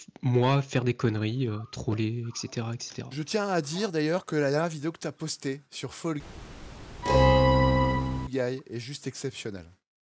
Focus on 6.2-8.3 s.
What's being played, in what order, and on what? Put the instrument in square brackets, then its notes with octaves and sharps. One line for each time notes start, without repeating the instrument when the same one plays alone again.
[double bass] C2 [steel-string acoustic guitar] B2 G#4 C5 [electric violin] B5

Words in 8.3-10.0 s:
Guy est juste exceptionnelle.